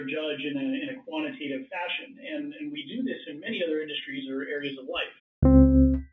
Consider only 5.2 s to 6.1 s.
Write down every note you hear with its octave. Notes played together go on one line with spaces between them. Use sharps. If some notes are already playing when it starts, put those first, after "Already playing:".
C#2 C4